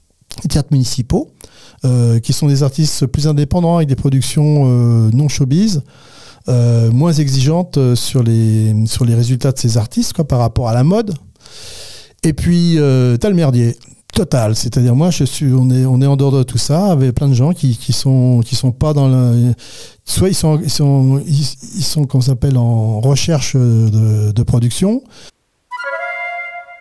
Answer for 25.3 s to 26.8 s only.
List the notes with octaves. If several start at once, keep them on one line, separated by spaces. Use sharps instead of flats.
B5
F6
C#5
E5
F5